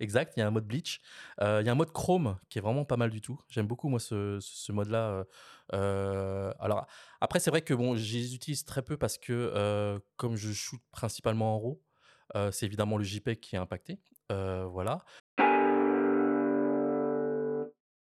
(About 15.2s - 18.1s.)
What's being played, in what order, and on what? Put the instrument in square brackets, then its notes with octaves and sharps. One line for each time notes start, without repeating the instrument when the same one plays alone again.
[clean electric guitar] D3 B3 G4 A#4 B4 G#5